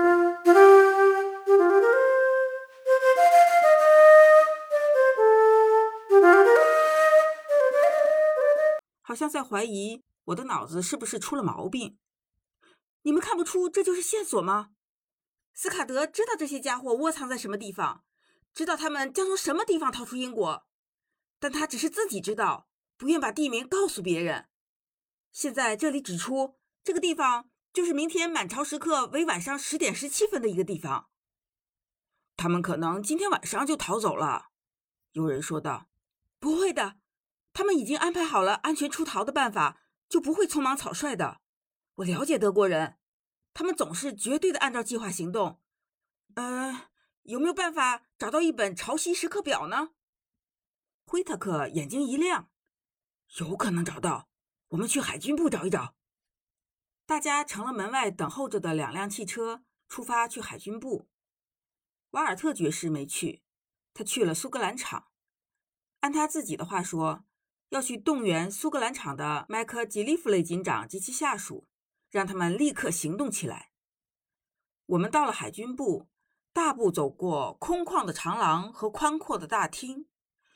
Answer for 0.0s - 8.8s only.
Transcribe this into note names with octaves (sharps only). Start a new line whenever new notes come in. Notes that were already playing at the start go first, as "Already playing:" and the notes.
Already playing: F4
F4
G4
G4
F4
G4
A#4
C5
C5
C5
F5
F5
F5
D#5
D#5
D5
C5
A4
G4
F4
G4
A#4
D#5
D5
C5
D5
F5
D#5
D5
D#5
C5
D5
D#5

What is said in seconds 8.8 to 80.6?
好像在怀疑我的脑子是不是出了毛病。你们看不出这就是线索吗？斯卡德知道这些家伙窝藏在什么地方，知道他们将从什么地方逃出英国，但他只是自己知道，不愿把地名告诉别人。现在这里指出这个地方。就是明天满朝时刻为晚上十点十七分的一个地方。他们可能今天晚上就逃走了，有人说道。不会的，他们已经安排好了安全出逃的办法，就不会匆忙草率的。我了解德国人，他们总是绝对的按照计划行动。呃，有没有办法找到一本潮汐时刻表呢？辉特克眼睛一亮，有可能找到。我们去海军部找一找。大家乘了门外等候着的两辆汽车，出发去海军部。瓦尔特爵士没去，他去了苏格兰场。按他自己的话说，要去动员苏格兰场的麦克吉利弗雷警长及其下属，让他们立刻行动起来。我们到了海军部，大步走过空旷的长廊和宽阔的大厅。